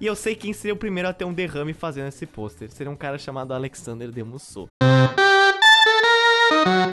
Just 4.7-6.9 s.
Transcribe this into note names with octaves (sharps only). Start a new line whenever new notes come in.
C3
G4
A5
A4
A#4
D#4
F#3